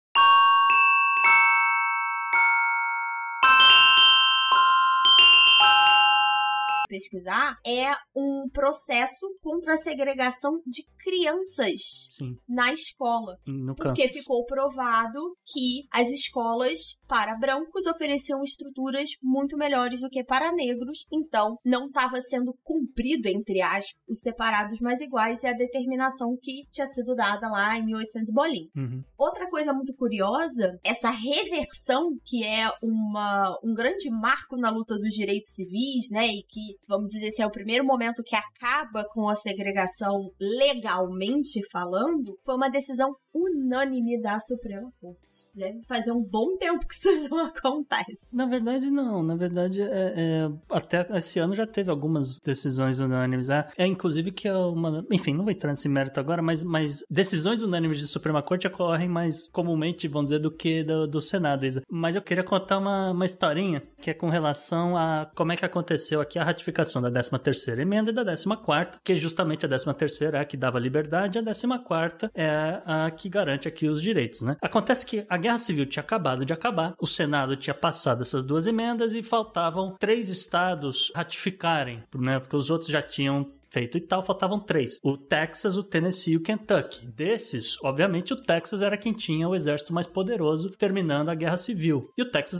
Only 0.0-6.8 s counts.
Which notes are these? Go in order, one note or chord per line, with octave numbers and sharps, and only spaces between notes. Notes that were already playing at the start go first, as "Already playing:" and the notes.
A#5 C#6 G6 F7
E7
E7
A#5 E6 G6 C#7
A#5 F6 C#7
C6 E6 G6 E7
G7
F7
G7
C6 F6
G7
F7
E7
G7
G#5 E6 G6 F7
F7
G#5 E6 E7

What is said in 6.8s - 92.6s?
pesquisar, é um processo contra a segregação de crianças Sim, na escola. no Porque Kansas. ficou provado que as escolas para brancos ofereciam estruturas muito melhores do que para negros, então não estava sendo cumprido, entre aspas, os separados mais iguais e a determinação que tinha sido dada lá em 1800 e bolinha. Uhum. Outra coisa muito curiosa, essa reversão, que é uma, um grande marco na luta dos direitos civis, né? E que, vamos dizer assim, é o primeiro momento que acaba com a segregação legalmente falando, foi uma decisão unânime da Suprema Corte. Deve fazer um bom tempo que isso não acontece. Na verdade, não. Na verdade, é, é, até esse ano já teve algumas decisões unânimes. É, é inclusive que é uma. Enfim, não vou entrar nesse mérito agora, mas, mas decisões unânimes de Suprema Corte ocorrem mais comumente, vamos dizer, do que do, do Senado, Isa. Mas eu queria contar uma, uma historinha que é com relação a como é que aconteceu aqui a ratificação da 13ª emenda e da 14ª, que justamente a 13ª é a que dava liberdade, e a 14ª é a que garante aqui os direitos, né? Acontece que a Guerra Civil tinha acabado de acabar, o Senado tinha passado essas duas emendas e faltavam três estados ratificarem, né? Porque os outros já tinham feito e tal, faltavam três: o Texas, o Tennessee e o Kentucky. Desses, obviamente, o Texas era quem tinha o exército mais poderoso, terminando a guerra civil. E o Texas